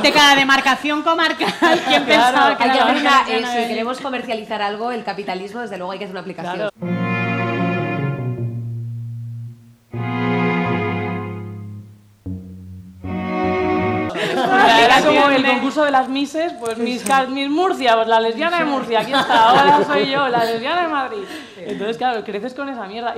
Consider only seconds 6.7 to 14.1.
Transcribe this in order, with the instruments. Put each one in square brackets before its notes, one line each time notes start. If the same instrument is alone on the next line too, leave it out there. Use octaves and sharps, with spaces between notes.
[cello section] A#2 F#3 A#3 C#4 F4 [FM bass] F3
[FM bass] F3
D#3
C#3
B2
A#2
[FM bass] A#2 [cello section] F3 B3 F4 G#4
[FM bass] A#2
G#2
F#2
[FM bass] F#2 [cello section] F#3 A#3 D#4 F#4
[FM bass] F#2
F#2
G#2